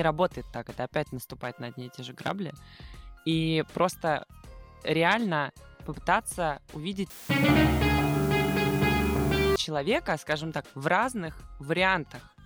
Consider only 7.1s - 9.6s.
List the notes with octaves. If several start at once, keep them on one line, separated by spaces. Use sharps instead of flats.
D3 C#4
D4
D2
D#4
D2
D3 G#4
D2
G3
D3 G#4
G3
G#4
D3
D2 G#4
G3
D2
G3 G4